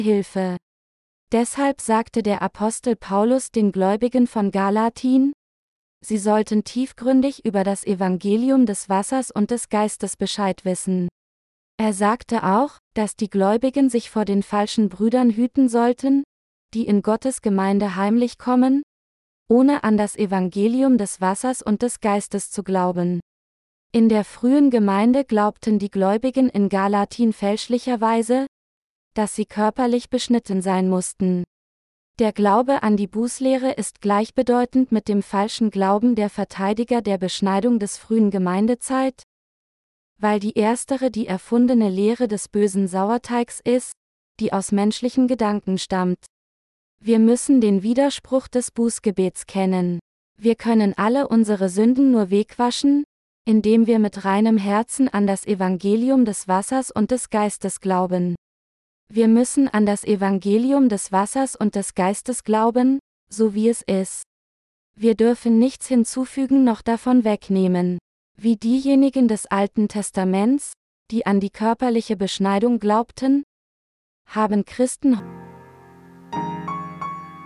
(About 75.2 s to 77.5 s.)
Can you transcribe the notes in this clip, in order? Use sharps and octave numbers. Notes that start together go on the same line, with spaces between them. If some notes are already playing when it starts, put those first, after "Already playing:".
Already playing: F2 C3 F3 A#3
F2 D#3 G#3 A#5
C#6
C#6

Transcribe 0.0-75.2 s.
Hilfe. Deshalb sagte der Apostel Paulus den Gläubigen von Galatin, sie sollten tiefgründig über das Evangelium des Wassers und des Geistes Bescheid wissen. Er sagte auch, dass die Gläubigen sich vor den falschen Brüdern hüten sollten, die in Gottes Gemeinde heimlich kommen, ohne an das Evangelium des Wassers und des Geistes zu glauben. In der frühen Gemeinde glaubten die Gläubigen in Galatin fälschlicherweise, dass sie körperlich beschnitten sein mussten. Der Glaube an die Bußlehre ist gleichbedeutend mit dem falschen Glauben der Verteidiger der Beschneidung des frühen Gemeindezeit, weil die erstere die erfundene Lehre des bösen Sauerteigs ist, die aus menschlichen Gedanken stammt. Wir müssen den Widerspruch des Bußgebets kennen. Wir können alle unsere Sünden nur wegwaschen, indem wir mit reinem Herzen an das Evangelium des Wassers und des Geistes glauben. Wir müssen an das Evangelium des Wassers und des Geistes glauben, so wie es ist. Wir dürfen nichts hinzufügen noch davon wegnehmen. Wie diejenigen des Alten Testaments, die an die körperliche Beschneidung glaubten, haben Christen